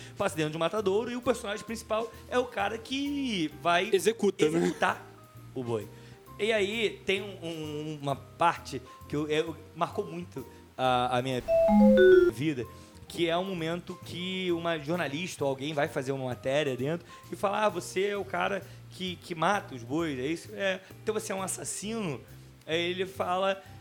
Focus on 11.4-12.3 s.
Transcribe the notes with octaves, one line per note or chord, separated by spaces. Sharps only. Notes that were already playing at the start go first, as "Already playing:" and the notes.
E5
G#3
C5
F#4
F4